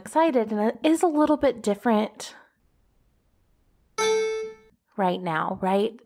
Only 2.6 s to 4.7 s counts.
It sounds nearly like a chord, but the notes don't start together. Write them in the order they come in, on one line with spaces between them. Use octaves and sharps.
A4 G5 A5